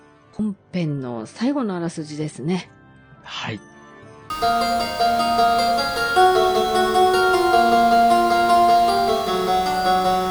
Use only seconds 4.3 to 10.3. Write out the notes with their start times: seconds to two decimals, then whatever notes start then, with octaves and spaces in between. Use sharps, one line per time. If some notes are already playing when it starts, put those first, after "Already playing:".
Already playing: D#4
4.42 A#3
4.61 C5
4.80 D#4
5.00 A#3
5.19 D#4
5.38 A#3
5.59 C5
5.78 C#4
5.96 A#4
6.16 F#4
6.35 A3
6.55 A3
6.75 F#4
6.94 F#4
7.14 A#4
7.33 F4
7.53 A#3
7.72 A#3
7.91 A#3
8.10 F4
8.30 A#3
8.49 F4
8.69 A#3
8.88 G4
9.08 A3
9.27 F#3
9.47 F#3
9.66 D4
9.85 F#3
10.05 F#3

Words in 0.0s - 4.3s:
本編の最後のあらすじですね。はい。